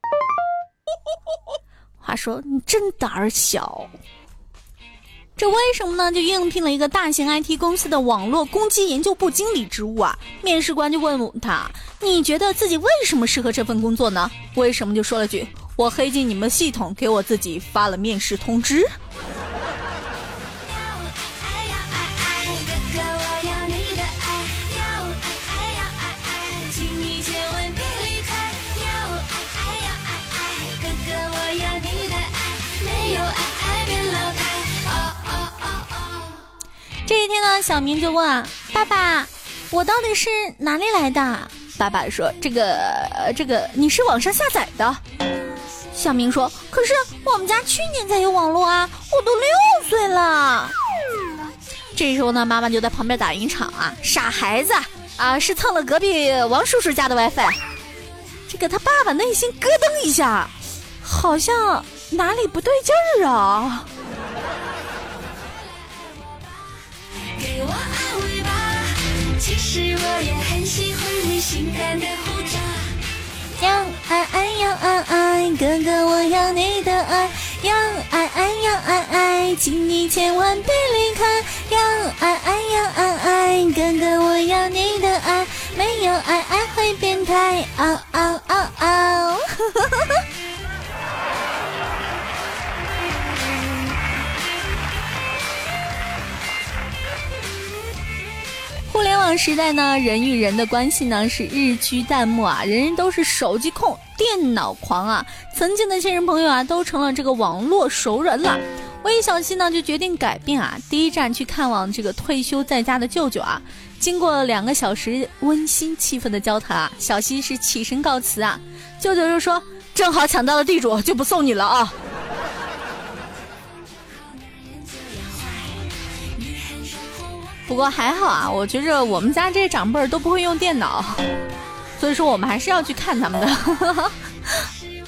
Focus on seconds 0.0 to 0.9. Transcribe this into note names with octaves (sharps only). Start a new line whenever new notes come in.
A#5
D5
C6
D6
F5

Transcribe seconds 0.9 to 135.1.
”话说你真胆儿小。这为什么呢？就应聘了一个大型 IT 公司的网络攻击研究部经理职务啊！面试官就问他：“你觉得自己为什么适合这份工作呢？”为什么就说了句：“我黑进你们系统，给我自己发了面试通知。”这一天呢，小明就问：“爸爸，我到底是哪里来的？”爸爸说：“这个，这个你是网上下载的。”小明说：“可是我们家去年才有网络啊，我都六岁了。”这时候呢，妈妈就在旁边打圆场啊：“傻孩子 啊，是蹭了隔壁王叔叔家的 WiFi。” 这个他爸爸内心咯噔一下，好像哪里不对劲儿啊。是我也很喜欢你性感的胡渣。要爱爱要爱爱，哥哥我要你的爱。要爱爱要爱爱，请你千万别离开。要爱爱要爱爱，哥哥我要你的爱。没有爱爱会变态。嗷嗷嗷嗷。时代呢，人与人的关系呢是日趋淡漠啊，人人都是手机控、电脑狂啊。曾经的亲人朋友啊，都成了这个网络熟人了。我一小溪呢就决定改变啊，第一站去看望这个退休在家的舅舅啊。经过两个小时温馨气氛的交谈啊，小溪是起身告辞啊，舅舅就说：“正好抢到了地主，就不送你了啊。”不过还好啊，我觉着我们家这长辈儿都不会用电脑，所以说我们还是要去看他们的。